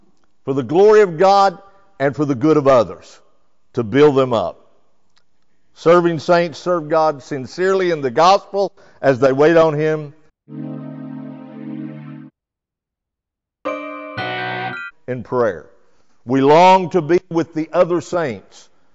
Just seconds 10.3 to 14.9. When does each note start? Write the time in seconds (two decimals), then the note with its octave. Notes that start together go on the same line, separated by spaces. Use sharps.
10.46 D3 A3 C4 D#4
13.65 D4 C5 D#5 D6 D7
14.18 B1 F#4 F#6 B6 G7
14.38 G6
14.73 F6 D#7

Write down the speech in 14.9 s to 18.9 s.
in prayer. We long to be with the other saints